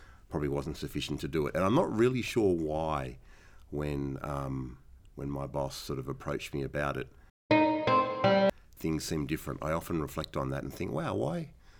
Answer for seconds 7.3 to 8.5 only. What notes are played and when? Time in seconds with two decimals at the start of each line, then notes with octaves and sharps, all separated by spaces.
7.51 D#4
7.87 C4
8.24 G3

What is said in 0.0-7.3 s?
probably wasn't sufficient to do it, and I'm not really sure why. When um, when my boss sort of approached me about it,